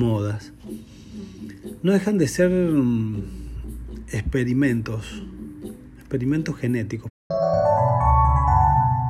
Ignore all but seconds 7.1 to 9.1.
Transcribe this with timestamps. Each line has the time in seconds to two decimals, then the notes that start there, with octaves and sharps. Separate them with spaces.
7.30 E3 C#5 E5
7.42 D5 F#5
7.53 G#2 D5 F#5
7.65 F#5 A5
7.77 B2 G#5 B5
8.00 C#2 A5 C#6
8.25 C#3 G#5 B5
8.36 G#5 B5
8.48 F#2 F#5 A5
8.59 F#5 A5
8.72 B2